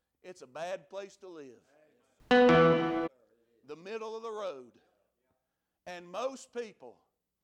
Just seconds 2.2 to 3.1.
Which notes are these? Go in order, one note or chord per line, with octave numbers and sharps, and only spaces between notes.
B3
E3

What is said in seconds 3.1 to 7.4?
The middle of the road. And most people